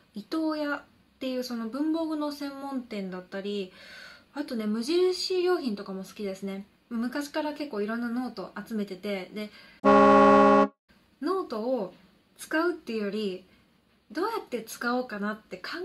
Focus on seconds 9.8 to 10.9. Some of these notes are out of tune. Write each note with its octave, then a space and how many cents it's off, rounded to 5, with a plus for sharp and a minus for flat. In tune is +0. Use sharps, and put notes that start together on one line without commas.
G#3 -30 C#4 +0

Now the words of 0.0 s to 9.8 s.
伊藤屋っていうその文房具の専門店だったり、あとね、無印良品とかも好きですね。昔から結構いろんなノート集めてて、で、